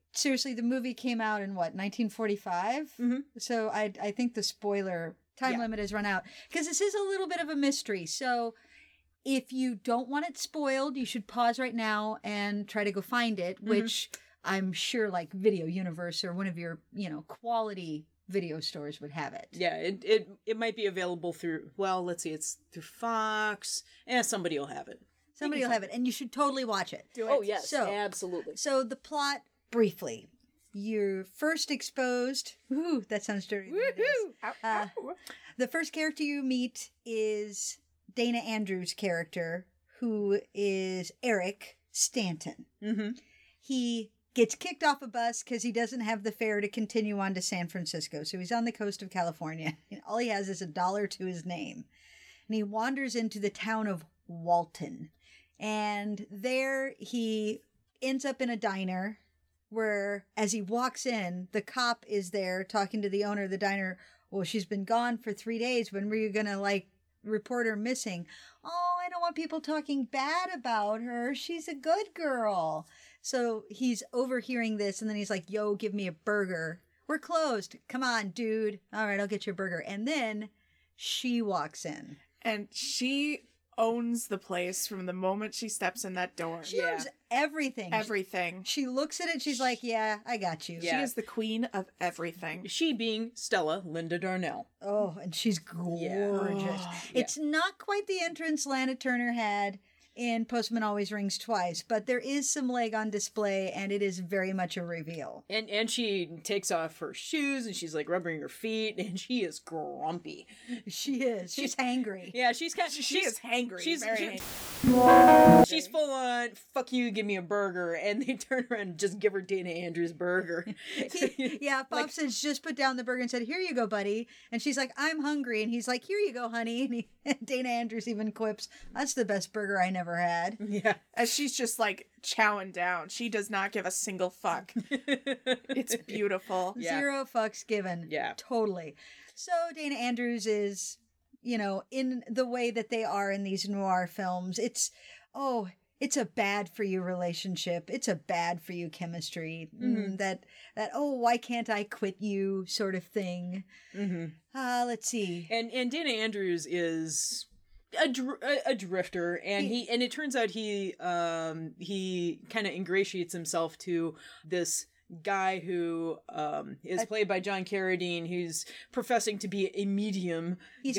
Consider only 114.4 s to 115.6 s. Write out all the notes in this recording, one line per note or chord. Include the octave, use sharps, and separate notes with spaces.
B3 C4
E4 C5 C#5
D#4
F3 A#3 E4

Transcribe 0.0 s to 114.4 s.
Seriously, the movie came out in what 1945. Mm-hmm. So I I think the spoiler time Yeah. limit has run out because this is a little bit of a mystery. So if you don't want it spoiled, you should pause right now and try to go find it. Mm-hmm. Which I'm sure, like Video Universe or one of your you know quality video stores would have it. Yeah, it, it it might be available through well, let's see, it's through Fox. Eh, somebody will have it. Somebody will have it, and you should totally watch it. Do it. Oh yes, So- absolutely. So the plot, briefly, you're first exposed. Ooh, that sounds dirty. is. Ow, Uh, ow. The first character you meet is Dana Andrews' character, who is Eric Stanton. Mm-hmm. He gets kicked off a bus because he doesn't have the fare to continue on to San Francisco. So he's on the coast of California, and all he has is a dollar to his name. And he wanders into the town of Walton. And there he ends up in a diner where, as he walks in, the cop is there talking to the owner of the diner. Well, she's been gone for three days. When were you going to, like, report her missing? Oh, I don't want people talking bad about her. She's a good girl. So he's overhearing this, and then he's like, Yo, give me a burger. We're closed. Come on, dude. All right, I'll get you a burger. And then she walks in. and she owns the place from the moment she steps in that door. She owns everything. Everything. She looks at it. She's like, "Yeah, I got you." Yeah. She is the queen of everything. She being Stella Linda Darnell. Oh, and she's gorgeous. Yeah. It's not quite the entrance Lana Turner had in Postman Always Rings Twice, but there is some leg on display, and it is very much a reveal. And and she takes off her shoes and she's like rubbing her feet and she is grumpy. She is. She's hangry. Yeah, she's kind of She is hangry, She's she- hangry.